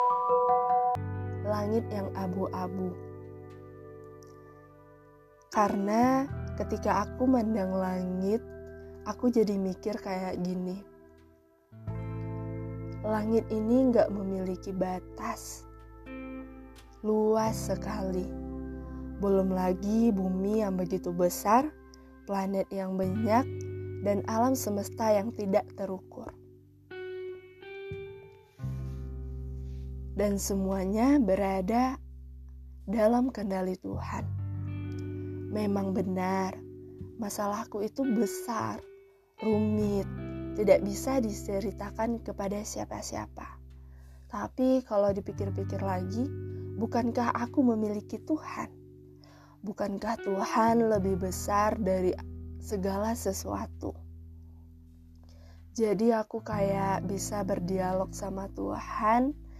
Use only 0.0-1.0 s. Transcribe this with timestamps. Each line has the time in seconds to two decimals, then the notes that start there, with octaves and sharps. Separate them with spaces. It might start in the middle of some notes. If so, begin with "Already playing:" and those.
Already playing: B4 F#5 B5
0.10 D6
0.29 B4
0.49 F#5
0.70 F#5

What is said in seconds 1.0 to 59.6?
langit yang abu-abu. Karena ketika aku mandang langit, aku jadi mikir kayak gini. Langit ini gak memiliki batas. Luas sekali. Belum lagi bumi yang begitu besar, planet yang banyak, dan alam semesta yang tidak terukur. Dan semuanya berada dalam kendali Tuhan. Memang benar, masalahku itu besar, rumit, tidak bisa diceritakan kepada siapa-siapa. Tapi kalau dipikir-pikir lagi, bukankah aku memiliki Tuhan? Bukankah Tuhan lebih besar dari segala sesuatu? Jadi aku kayak bisa berdialog sama Tuhan